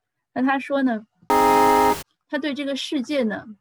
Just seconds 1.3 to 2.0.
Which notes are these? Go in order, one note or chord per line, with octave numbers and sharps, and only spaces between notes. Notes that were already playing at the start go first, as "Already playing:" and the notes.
Already playing: C4 D#4 G#4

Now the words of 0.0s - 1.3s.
那他说呢，